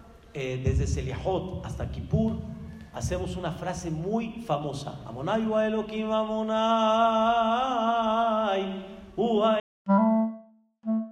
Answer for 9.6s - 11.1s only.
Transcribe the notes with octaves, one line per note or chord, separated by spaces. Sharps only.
G3
A3
A3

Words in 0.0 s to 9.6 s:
eh, desde Seliahot hasta Kippur, hacemos una frase muy famosa. Amonai wa Elohim, Amonai wa